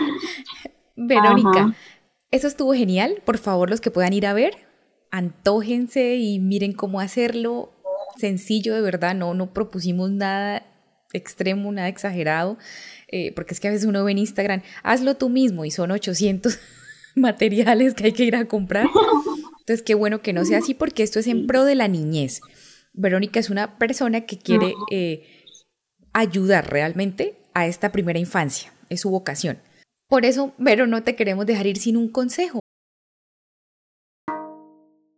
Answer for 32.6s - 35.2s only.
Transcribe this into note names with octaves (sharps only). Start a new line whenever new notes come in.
D#4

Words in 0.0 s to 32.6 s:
Verónica, eso estuvo genial. Por favor, los que puedan ir a ver, antójense y miren cómo hacerlo. Sencillo, de verdad, no, no propusimos nada extremo, nada exagerado, eh, porque es que a veces uno ve en Instagram, hazlo tú mismo y son 800 materiales que hay que ir a comprar. Entonces, qué bueno que no sea así porque esto es en pro de la niñez. Verónica es una persona que quiere eh, ayudar realmente a esta primera infancia, es su vocación. Por eso, Vero, no te queremos dejar ir sin un consejo.